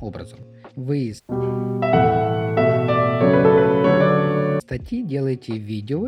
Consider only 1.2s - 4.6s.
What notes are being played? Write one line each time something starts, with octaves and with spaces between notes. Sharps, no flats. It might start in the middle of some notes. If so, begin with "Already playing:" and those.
B2 G3
E5
A2 E3 A3 F#5
B2 A3 E5
D5
C#3 F#3 A3 C#5
B4
A4
B4
D3 F#3 A3 C#5
D5